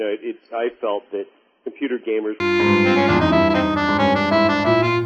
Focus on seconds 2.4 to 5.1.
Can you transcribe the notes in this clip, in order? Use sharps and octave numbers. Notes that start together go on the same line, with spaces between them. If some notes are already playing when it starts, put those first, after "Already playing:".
Already playing: G2 F4
G#2
G2
C4
C#4
E2 D4
F2
F#2 D#4
G2 E4
E4
C4 D#4
D4
G#2
G2 C#4
D4
G#2 E4
D4
A#2 E4
A#2 F4